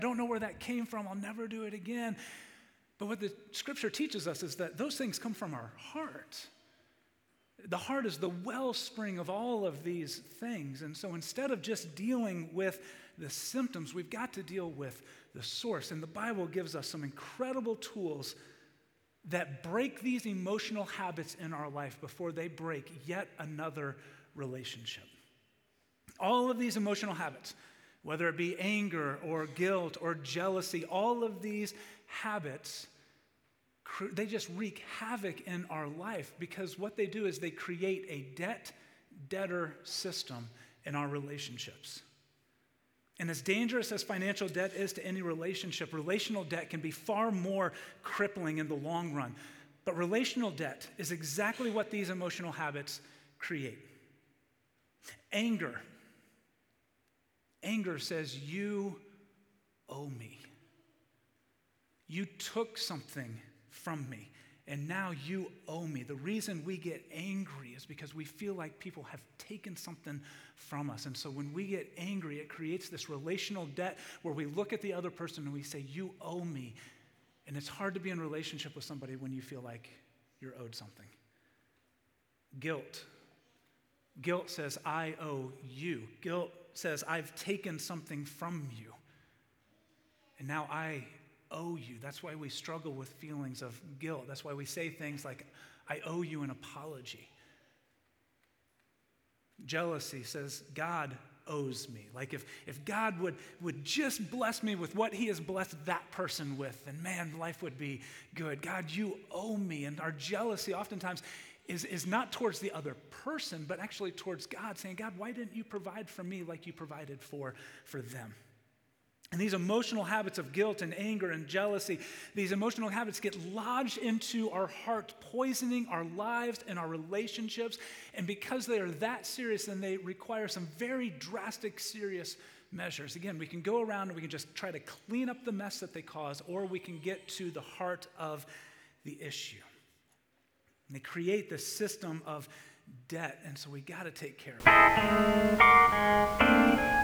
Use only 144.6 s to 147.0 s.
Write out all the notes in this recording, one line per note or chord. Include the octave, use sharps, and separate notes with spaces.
E4 G#4 A4 C5 D#5
G#3 A3
A#4 F#5 C6 D6
G#3
A3 A#3 C4 D4
G#5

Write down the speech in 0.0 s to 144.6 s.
don't know where that came from. I'll never do it again. But what the scripture teaches us is that those things come from our heart. The heart is the wellspring of all of these things. And so instead of just dealing with the symptoms, we've got to deal with the source. And the Bible gives us some incredible tools that break these emotional habits in our life before they break yet another relationship. All of these emotional habits, whether it be anger or guilt or jealousy, all of these habits, they just wreak havoc in our life because what they do is they create a debt debtor system in our relationships. And as dangerous as financial debt is to any relationship, relational debt can be far more crippling in the long run. But relational debt is exactly what these emotional habits create. Anger. Anger says, You owe me. You took something from me and now you owe me. The reason we get angry is because we feel like people have taken something from us. And so when we get angry, it creates this relational debt where we look at the other person and we say, You owe me. And it's hard to be in relationship with somebody when you feel like you're owed something. Guilt. Guilt says, I owe you. Guilt says, I've taken something from you. And now I owe you. That's why we struggle with feelings of guilt. That's why we say things like, I owe you an apology. Jealousy says, God owes me. Like if, if God would, would just bless me with what he has blessed that person with, then man, life would be good. God, you owe me. And our jealousy oftentimes is, is not towards the other person, but actually towards God, saying, God, why didn't you provide for me like you provided for, for them? And these emotional habits of guilt and anger and jealousy, these emotional habits get lodged into our heart, poisoning our lives and our relationships. And because they are that serious, then they require some very drastic, serious measures. Again, we can go around and we can just try to clean up the mess that they cause, or we can get to the heart of the issue. And they create this system of debt, and so we got to take care